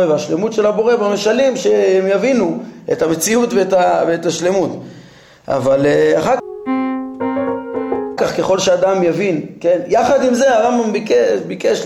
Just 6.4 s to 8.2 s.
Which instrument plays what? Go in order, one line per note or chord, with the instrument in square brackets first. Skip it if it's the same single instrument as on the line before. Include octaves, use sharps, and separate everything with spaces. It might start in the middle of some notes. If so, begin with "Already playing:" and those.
Already playing: [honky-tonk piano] F#4 G#4
[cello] C4
[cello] C4 [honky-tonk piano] A#4 C5
[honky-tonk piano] C#5
A#4 C5
[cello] C4 [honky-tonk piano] A4 B4
[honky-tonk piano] G#4 A#4